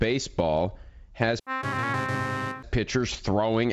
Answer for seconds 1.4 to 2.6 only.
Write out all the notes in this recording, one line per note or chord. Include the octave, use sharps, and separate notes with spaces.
C4
G#2 C3 C#4
C4
A#2
C#4
G#2 C3 C4
G#2 C3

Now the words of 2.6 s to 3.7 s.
pitchers throwing